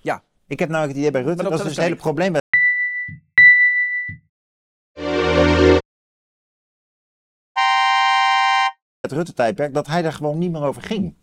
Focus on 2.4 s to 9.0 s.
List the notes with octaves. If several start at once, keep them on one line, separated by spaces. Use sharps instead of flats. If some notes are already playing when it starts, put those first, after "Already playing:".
B6
B6
E2 D4 F#4 A#4 C5 D5
G5 A#5 C6